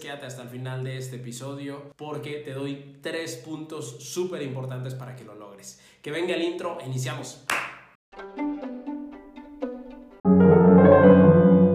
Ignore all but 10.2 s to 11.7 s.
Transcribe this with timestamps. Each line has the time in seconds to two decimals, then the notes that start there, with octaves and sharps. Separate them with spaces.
10.25 F#2 G#4
10.40 F3 A#4
10.51 A4
10.65 F#2
10.78 C5
10.83 D3 C#5
10.92 C5
11.03 F#2 B4
11.23 F3
11.43 F#2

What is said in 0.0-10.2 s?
quédate hasta el final de este episodio porque te doy tres puntos súper importantes para que lo logres. Que venga el intro iniciamos.